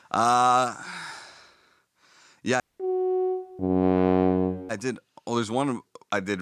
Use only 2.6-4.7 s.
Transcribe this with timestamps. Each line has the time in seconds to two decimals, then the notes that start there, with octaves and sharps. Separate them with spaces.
2.81 F#4
3.60 F#2